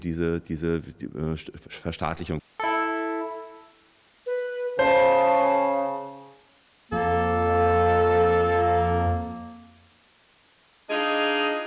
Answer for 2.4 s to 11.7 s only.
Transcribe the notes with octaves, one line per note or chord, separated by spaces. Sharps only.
E4 A4
B4
C#3 C5 A5
F2 A#3 A4
D4 D#4 F4 G#4 D#5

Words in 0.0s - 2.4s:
diese, diese die, äh, Verstaatlichung